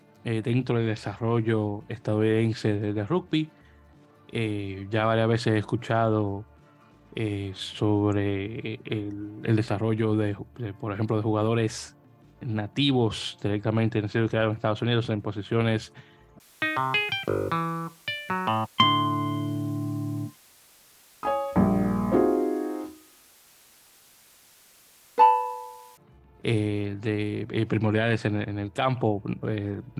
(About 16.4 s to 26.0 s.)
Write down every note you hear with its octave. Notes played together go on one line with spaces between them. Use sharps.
D#4
C3
G#4
G5
G1
E3
D5
F#3
A2
A2 D3 C6
C#5 G#5 D#6
A#1 G2 A#3
C4 D#4 F4 F#4 G#4
B4 A5 B5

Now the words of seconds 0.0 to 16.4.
dentro del desarrollo estadounidense de, rugby. ya varias veces he escuchado sobre el, desarrollo de, por ejemplo, de jugadores nativos directamente en en Estados Unidos en posiciones